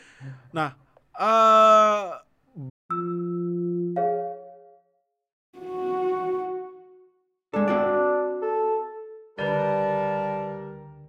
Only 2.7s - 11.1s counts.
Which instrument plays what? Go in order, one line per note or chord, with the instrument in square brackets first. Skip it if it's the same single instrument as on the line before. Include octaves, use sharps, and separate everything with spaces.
[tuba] F3 [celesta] E6
[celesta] G#4 C#5 F5
[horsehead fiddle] F#4
[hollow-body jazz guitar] G#3 A4 [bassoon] D4
[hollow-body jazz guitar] C4 F#4 D5
[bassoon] A4
[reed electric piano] C#2 D3 [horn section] G3 A#4 [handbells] B4 D5 [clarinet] A5